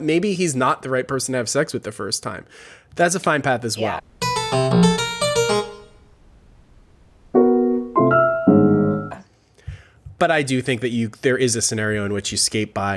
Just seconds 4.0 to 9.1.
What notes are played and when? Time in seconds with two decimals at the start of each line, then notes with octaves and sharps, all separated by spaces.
4.22 B4
4.36 A4
4.52 C3
4.71 A#1
4.83 A4
4.98 A#4
5.22 D5
5.36 A#4
5.49 G#3
7.34 B3 F#4 A#4
7.96 C3 A3 F4 E5 C6
8.11 E5 E6 F6
8.47 G1 G#2 D#3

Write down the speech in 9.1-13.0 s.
well but I do think that you there is a scenario in which you skate by